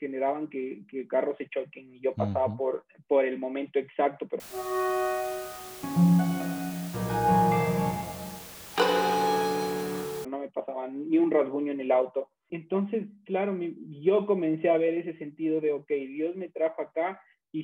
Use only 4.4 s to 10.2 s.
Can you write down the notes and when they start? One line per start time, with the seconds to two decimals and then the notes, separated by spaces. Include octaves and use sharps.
4.53 F#4 D#5
5.83 C#4
5.95 F3
6.19 F#5
6.40 D#5
6.93 B1 A#2
7.09 D#4 G#5 F#6
7.27 F2 A#2 E3 F#3
7.51 F1 A5 D6 C7
7.76 G#3 C#4 D4
8.78 F#2 D3 F#4 G4 A4 B4 C5 G#5